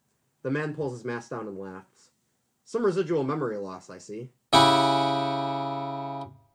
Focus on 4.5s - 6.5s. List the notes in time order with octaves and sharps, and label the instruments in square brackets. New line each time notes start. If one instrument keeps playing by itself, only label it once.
[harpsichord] C#3 E4 G4 F#5 G#5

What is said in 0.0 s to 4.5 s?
The man pulls his mask down and laughs. Some residual memory loss, I see.